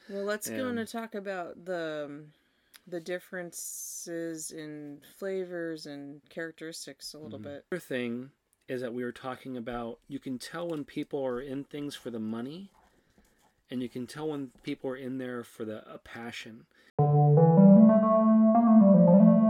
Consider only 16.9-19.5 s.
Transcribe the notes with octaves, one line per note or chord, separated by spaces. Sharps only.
D3
E3
G3
A3
A3
A3
A#3
A3
G3
F3
F3
G3
A3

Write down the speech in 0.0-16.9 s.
Well, let's and... go on to talk about the the differences in flavors and characteristics a little mm-hmm. bit. Other thing is that we were talking about you can tell when people are in things for the money and you can tell when people are in there for the a passion